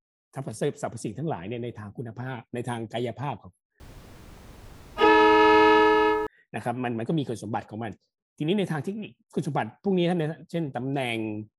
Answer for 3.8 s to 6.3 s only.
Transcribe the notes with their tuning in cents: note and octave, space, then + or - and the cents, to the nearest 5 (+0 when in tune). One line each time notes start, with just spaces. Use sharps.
D#4 +30 A4 -45